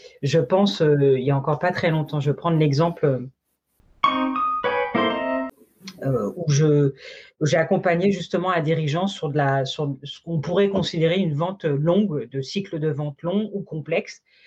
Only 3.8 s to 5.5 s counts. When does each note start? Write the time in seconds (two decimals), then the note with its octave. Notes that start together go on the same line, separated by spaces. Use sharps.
4.04 C4 D#4 C#6
4.36 D#6
4.64 B4 C#5 G5 G#5 B5
4.95 A#3 E4 A4 C5 C6
5.10 C4 D#5 E5 A#5